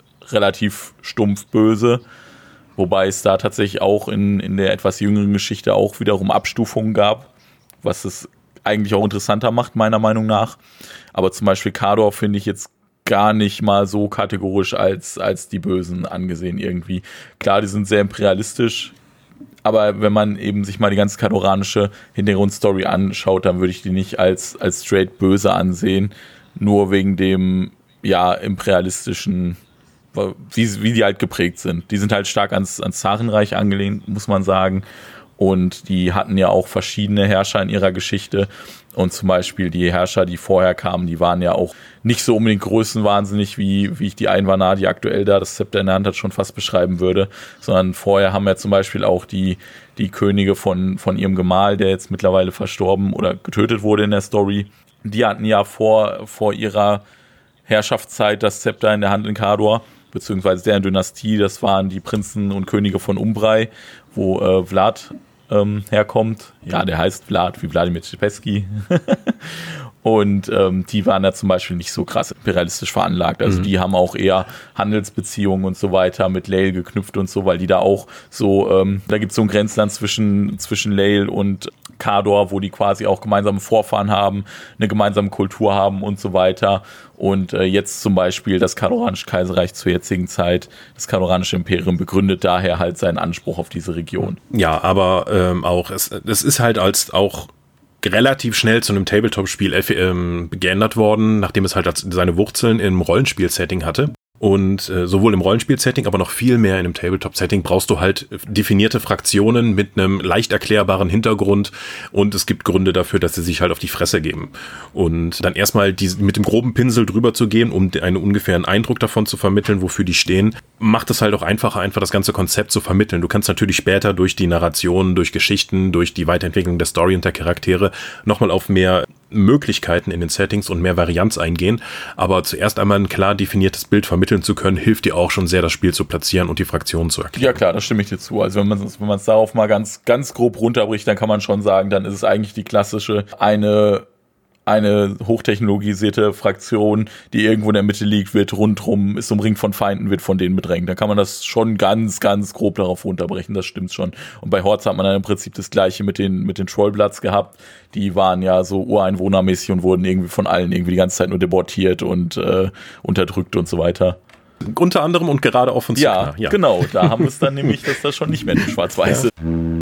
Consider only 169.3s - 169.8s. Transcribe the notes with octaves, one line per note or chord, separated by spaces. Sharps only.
E2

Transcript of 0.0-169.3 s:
relativ stumpf böse Wobei es da tatsächlich auch in, in der etwas jüngeren Geschichte auch wiederum Abstufungen gab, was es eigentlich auch interessanter macht, meiner Meinung nach. Aber zum Beispiel Kador finde ich jetzt gar nicht mal so kategorisch als, als die Bösen angesehen irgendwie. Klar, die sind sehr imperialistisch, aber wenn man eben sich mal die ganze kadoranische Hintergrundstory anschaut, dann würde ich die nicht als, als straight böse ansehen, nur wegen dem ja imperialistischen wie, wie die halt geprägt sind. Die sind halt stark ans, ans Zarenreich angelehnt, muss man sagen. Und die hatten ja auch verschiedene Herrscher in ihrer Geschichte. Und zum Beispiel die Herrscher, die vorher kamen, die waren ja auch nicht so unbedingt größenwahnsinnig, wie, wie ich die Einwanar, die aktuell da das Zepter in der Hand hat, schon fast beschreiben würde. Sondern vorher haben ja zum Beispiel auch die, die Könige von, von ihrem Gemahl, der jetzt mittlerweile verstorben oder getötet wurde in der Story, die hatten ja vor, vor ihrer Herrschaftszeit das Zepter in der Hand in Kador beziehungsweise deren Dynastie, das waren die Prinzen und Könige von Umbrai, wo äh, Vlad ähm, herkommt. Ja, der heißt Vlad, wie Wladimir Czepeski. Und ähm, die waren da zum Beispiel nicht so krass imperialistisch veranlagt. Also mhm. die haben auch eher Handelsbeziehungen und so weiter mit Lail geknüpft und so, weil die da auch so, ähm, da gibt es so ein Grenzland zwischen, zwischen Lail und Kador, wo die quasi auch gemeinsame Vorfahren haben, eine gemeinsame Kultur haben und so weiter. Und äh, jetzt zum Beispiel das Kadoranische Kaiserreich zur jetzigen Zeit, das Kadoranische Imperium begründet daher halt seinen Anspruch auf diese Region. Ja, aber ähm, auch, es, es ist halt als auch relativ schnell zu einem Tabletop-Spiel ähm, geändert worden, nachdem es halt seine Wurzeln im Rollenspiel-Setting hatte. Und äh, sowohl im Rollenspiel-Setting, aber noch viel mehr in einem Tabletop-Setting brauchst du halt definierte Fraktionen mit einem leicht erklärbaren Hintergrund und es gibt Gründe dafür, dass sie sich halt auf die Fresse geben. Und dann erstmal die, mit dem groben Pinsel drüber zu gehen, um einen ungefähren Eindruck davon zu vermitteln, wofür die stehen, macht es halt auch einfacher, einfach das ganze Konzept zu vermitteln. Du kannst natürlich später durch die Narration, durch Geschichten, durch die Weiterentwicklung der Story und der Charaktere nochmal auf mehr Möglichkeiten in den Settings und mehr Varianz eingehen. Aber zuerst einmal ein klar definiertes Bild vermitteln zu können, hilft dir auch schon sehr, das Spiel zu platzieren und die Fraktionen zu erklären. Ja klar, da stimme ich dir zu. Also wenn man es wenn darauf mal ganz, ganz grob runterbricht, dann kann man schon sagen, dann ist es eigentlich die klassische eine eine hochtechnologisierte Fraktion, die irgendwo in der Mitte liegt, wird rundrum, ist umringt von Feinden, wird von denen bedrängt. Da kann man das schon ganz, ganz grob darauf runterbrechen, das stimmt schon. Und bei Horts hat man dann im Prinzip das gleiche mit den, mit den Trollbloods gehabt. Die waren ja so ureinwohnermäßig und wurden irgendwie von allen irgendwie die ganze Zeit nur deportiert und äh, unterdrückt und so weiter. Unter anderem und gerade auch von ja, ja, genau. Da haben wir es dann nämlich, dass das schon nicht mehr schwarz-weiß ja.